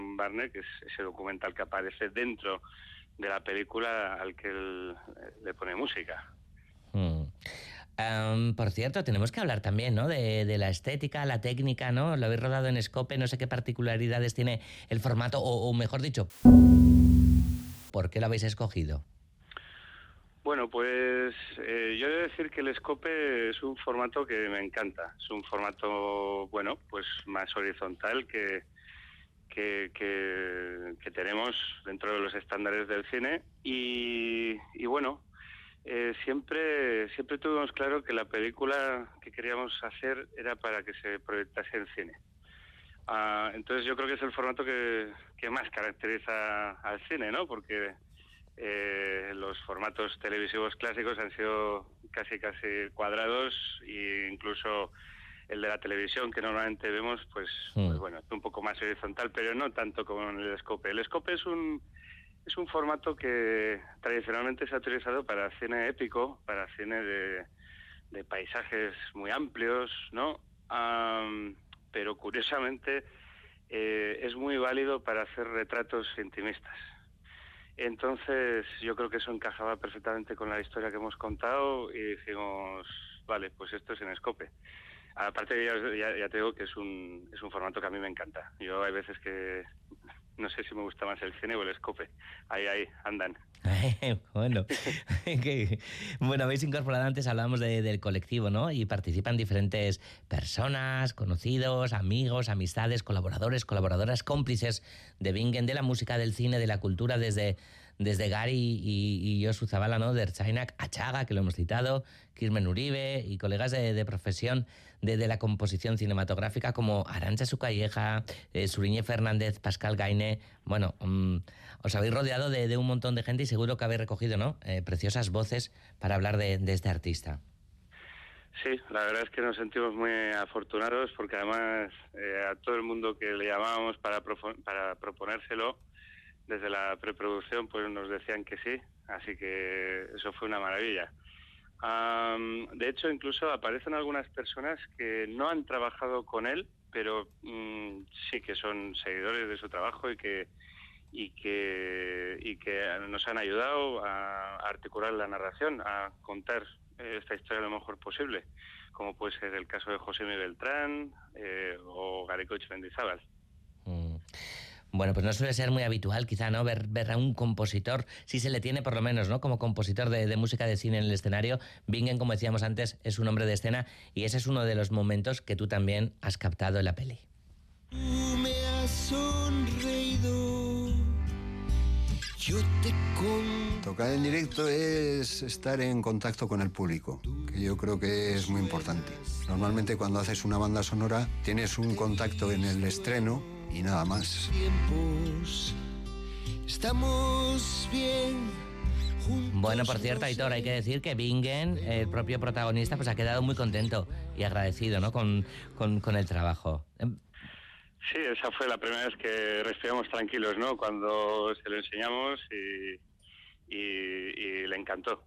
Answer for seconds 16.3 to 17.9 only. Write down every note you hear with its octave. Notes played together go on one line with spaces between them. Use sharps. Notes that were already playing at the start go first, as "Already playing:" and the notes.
C2 F2 B3